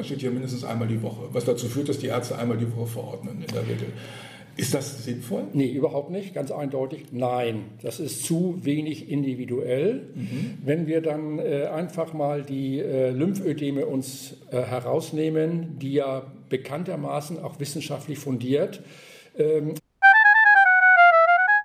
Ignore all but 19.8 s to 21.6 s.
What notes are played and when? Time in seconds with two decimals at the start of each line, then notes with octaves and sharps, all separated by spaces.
20.03 G5
20.14 A5
20.24 G#5
20.35 A5
20.45 G#5
20.55 G5
20.65 F#5
20.81 F#5
20.97 F5
21.12 E5
21.27 F5
21.38 F#5
21.48 G#5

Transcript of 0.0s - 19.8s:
steht hier mindestens einmal die Woche, was dazu führt, dass die Ärzte einmal die Woche verordnen in der Regel. Ist das sinnvoll? Nee, überhaupt nicht, ganz eindeutig. Nein, das ist zu wenig individuell. Mhm. Wenn wir dann äh, einfach mal die äh, Lymphödeme uns äh, herausnehmen, die ja bekanntermaßen auch wissenschaftlich fundiert ähm,